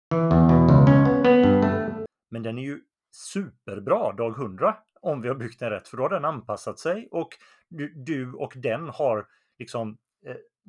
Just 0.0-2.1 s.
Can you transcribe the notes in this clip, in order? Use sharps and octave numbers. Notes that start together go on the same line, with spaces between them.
E3
E2
B2
C#2
C#4
B3
B3
G2
A3